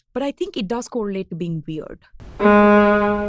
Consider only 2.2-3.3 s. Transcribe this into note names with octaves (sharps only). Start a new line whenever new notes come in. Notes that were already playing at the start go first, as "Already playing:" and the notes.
G#3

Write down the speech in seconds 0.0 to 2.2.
but I think it does correlate to being weird.